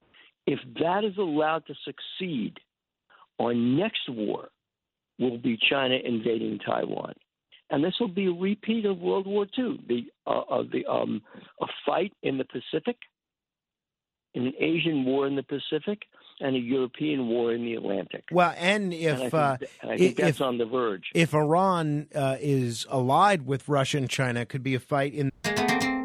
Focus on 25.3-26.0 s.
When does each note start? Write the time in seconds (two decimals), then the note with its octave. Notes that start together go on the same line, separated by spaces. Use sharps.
25.44 G#3 A#3
25.56 A3 B3
25.68 A#3 C4
25.80 A#3 C4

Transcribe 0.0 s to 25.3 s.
if that is allowed to succeed, our next war will be China invading Taiwan and this will be a repeat of World War II, the uh, uh, the um, a fight in the Pacific, an Asian war in the Pacific, and a European war in the Atlantic. Well, and if and I think, uh, I think if, that's on the verge. If Iran uh, is allied with Russia and China, it could be a fight in